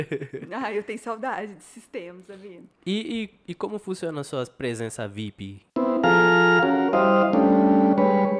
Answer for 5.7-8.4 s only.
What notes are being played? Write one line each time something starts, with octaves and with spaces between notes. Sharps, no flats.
B3 C4 E4
F3 G#4 A4 F5 A#5 F6
C#4 F#4 A#4
G3 E4 C5 D#5 F5
G3 A3 C#4 D4
G3 G#3 B4 C#5